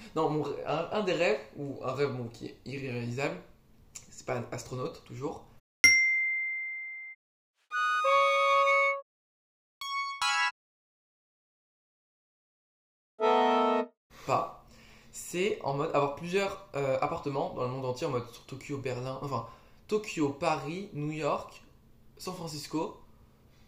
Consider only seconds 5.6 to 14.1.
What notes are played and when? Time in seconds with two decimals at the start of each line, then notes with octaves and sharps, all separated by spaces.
5.84 C7
7.73 D#6 F#6
8.05 C#5 C#6
8.66 C#7
9.81 C#6
10.21 G#5 B5 C#6 E6 F6
13.21 A3 B3 A4 A#4 D#5 E5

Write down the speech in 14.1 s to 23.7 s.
pas. C'est en mode avoir plusieurs euh, appartements dans le monde entier, en mode Tokyo, Berlin, enfin Tokyo, Paris, New York, San Francisco.